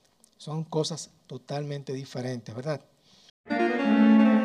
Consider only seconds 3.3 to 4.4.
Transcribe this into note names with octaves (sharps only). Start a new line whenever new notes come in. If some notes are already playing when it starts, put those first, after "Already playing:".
A#3 D4
F4
B3
C#4
A3
C#4
C4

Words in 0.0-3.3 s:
Son cosas totalmente diferentes, ¿verdad?